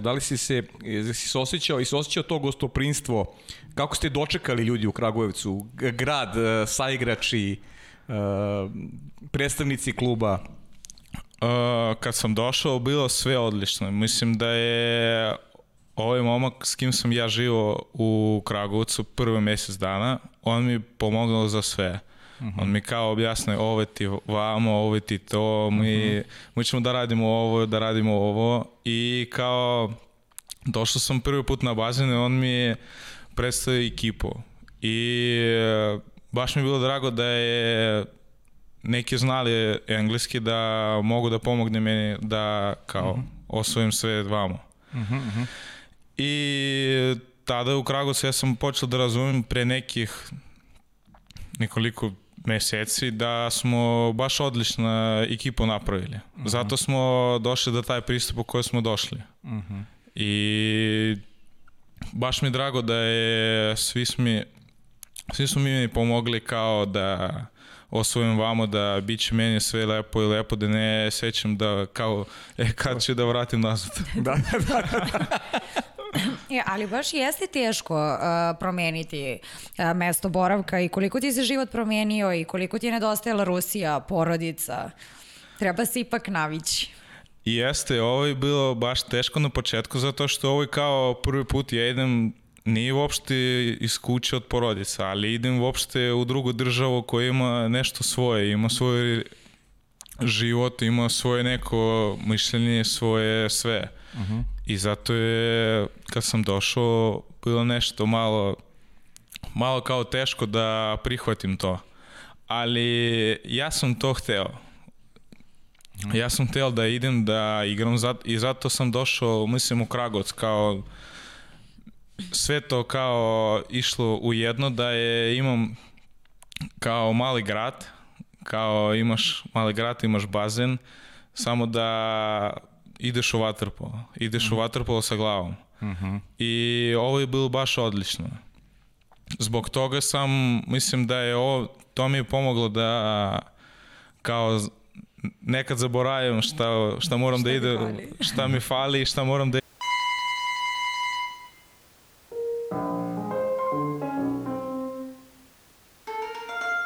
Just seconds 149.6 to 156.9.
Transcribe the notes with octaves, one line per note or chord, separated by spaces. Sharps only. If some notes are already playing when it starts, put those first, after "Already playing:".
B5 C7
A#4
A#1
G#3
C5
C6
D3
C#4
B1
C4
A4
A#4
A#4
F5
F5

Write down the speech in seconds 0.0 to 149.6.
Da li si se, jesi se osjećao i se osjećao to gostoprinstvo? Kako ste dočekali ljudi u Kragujevcu? Grad, e, saigrači, predstavnici kluba? Uh, kad sam došao, bilo sve odlično. Mislim da je ovaj momak s kim sam ja živo u Kragovcu prvi mjesec dana, on mi pomogao za sve. On mi kao objasne ovo ti vamo, ovo ti to, mi, mi ćemo da radimo ovo, da radimo ovo i kao došao sam prvi put na bazen i on mi je predstavio ekipu i baš mi je bilo drago da je neki znali engleski da mogu da pomogne meni da kao osvojim sve vamo. I tada u Kragovcu ja sam počeo da razumem pre nekih nekoliko meseci da smo baš odlična ekipu napravili. Zato smo došli do taj pristup u koji smo došli. I baš mi je drago da je svi smo, svi smo mi pomogli kao da osvojim vamo da bit će meni sve lepo i lepo da ne sećam da kao e kad ću da vratim nazad. Da, da, da. Ja, ali baš jeste teško uh, promeniti uh, mesto boravka i koliko ti se život promenio i koliko ti je nedostajala Rusija, porodica. Treba se ipak navići. I jeste, ovo je bilo baš teško na početku zato što ovo je kao prvi put ja idem nije uopšte iz kuće od porodica, ali idem uopšte u drugu državu koja ima nešto svoje, ima svoj život, ima svoje neko mišljenje, svoje sve. Uh -huh. I zato je, kad sam došao, bilo nešto malo, malo kao teško da prihvatim to. Ali ja sam to hteo. Ja sam hteo da idem da igram i zato sam došao, mislim, u Kragovac kao sve to kao išlo u jedno da je imam kao mali grad, kao imaš mali grad, imaš bazen, samo da ideš u vaterpolo, ideš mm. u vaterpolo sa glavom. Mm -hmm. I ovo je bilo baš odlično. Zbog toga sam, mislim da je ovo, to mi je pomoglo da kao nekad zaboravim šta, šta moram šta da idem, šta mi fali i šta moram da